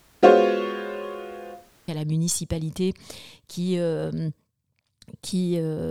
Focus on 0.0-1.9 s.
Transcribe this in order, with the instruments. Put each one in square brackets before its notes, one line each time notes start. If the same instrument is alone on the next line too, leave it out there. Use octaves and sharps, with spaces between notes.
[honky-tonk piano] G#3 B3 F4 F#4 C5 C#5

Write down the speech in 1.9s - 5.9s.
à la municipalité qui, qui